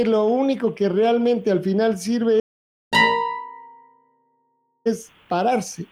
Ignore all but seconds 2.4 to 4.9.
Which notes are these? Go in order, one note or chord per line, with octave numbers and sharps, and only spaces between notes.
A#5 B5